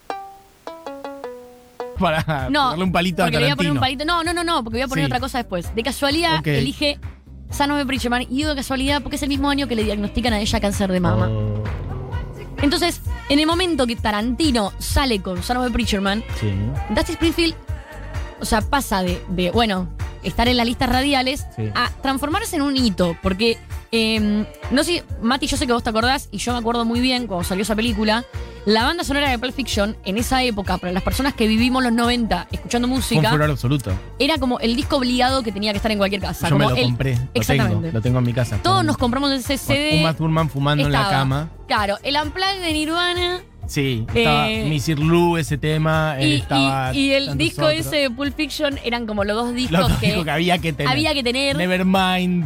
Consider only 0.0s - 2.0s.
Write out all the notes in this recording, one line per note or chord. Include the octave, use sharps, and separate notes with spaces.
G4
E4
C#4
C#4
B3
B3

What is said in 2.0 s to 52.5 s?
para No, darle un palito a porque le voy a poner un Tarantino. palito. No, no, no, no, porque voy a poner Sí. otra cosa después. De casualidad, Ok. elige Son of a Preacher Man. Y de casualidad porque es el mismo año que le diagnostican a ella cáncer de mama. Oh, Entonces, en el momento que Tarantino sale con Son of a Preacher Man, sí. Dusty Springfield, o sea, pasa de, de, bueno, estar en las listas radiales Sí. a transformarse en un hito. Porque, eh, no sé, Mati, yo sé que vos te acordás, y yo me acuerdo muy bien cuando salió esa película, la banda sonora de Pulp Fiction, en esa época, para las personas que vivimos los 90 escuchando Fue un música, furor absoluto. era como el disco obligado que tenía que estar en cualquier casa. Yo me lo el- compré. Lo Exactamente. tengo, lo tengo en mi casa. Todos nos compramos ese CD. Uma Thurman fumando en la cama. Claro, el Unplugged de Nirvana Sí, estaba Eh, Missy Lou, ese tema. él y, estaba y- y el disco otros. ese de Pulp Fiction eran como los dos discos Los dos que, discos que había que tener. había que tener. Nevermind,